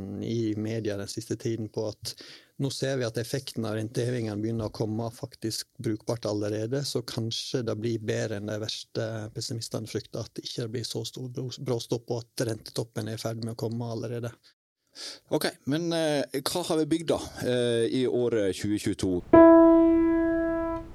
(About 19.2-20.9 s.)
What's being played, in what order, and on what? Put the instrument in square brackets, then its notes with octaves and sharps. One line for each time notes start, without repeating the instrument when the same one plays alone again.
[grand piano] E4